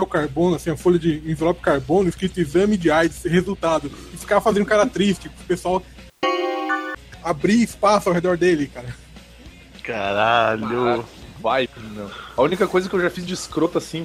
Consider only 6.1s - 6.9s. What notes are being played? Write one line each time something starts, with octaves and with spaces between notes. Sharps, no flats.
D#4 F4 F#4 C5 G5 C#6
C#6 D6 F#6 A6